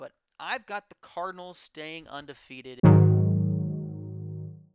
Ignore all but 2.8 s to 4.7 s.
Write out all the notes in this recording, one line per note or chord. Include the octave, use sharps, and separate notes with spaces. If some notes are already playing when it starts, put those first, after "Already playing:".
G#2 D#3 F#3